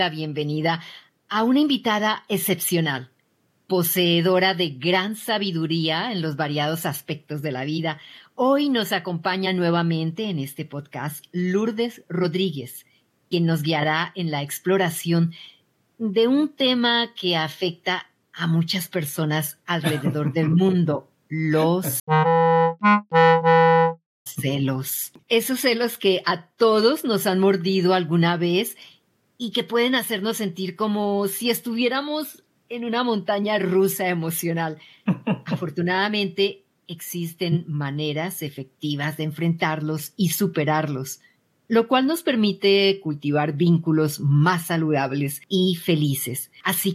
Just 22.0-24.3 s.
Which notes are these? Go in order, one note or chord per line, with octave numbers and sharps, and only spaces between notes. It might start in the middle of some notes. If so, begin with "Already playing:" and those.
D#3
E3
G#3
E3
E3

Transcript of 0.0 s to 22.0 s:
la bienvenida a una invitada excepcional, poseedora de gran sabiduría en los variados aspectos de la vida. Hoy nos acompaña nuevamente en este podcast Lourdes Rodríguez, quien nos guiará en la exploración de un tema que afecta a muchas personas alrededor del mundo. Los